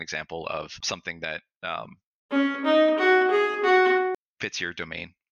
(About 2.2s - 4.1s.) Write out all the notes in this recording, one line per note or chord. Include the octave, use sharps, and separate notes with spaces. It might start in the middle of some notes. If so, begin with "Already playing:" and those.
C#4
D#4
F#4
G#4
F#4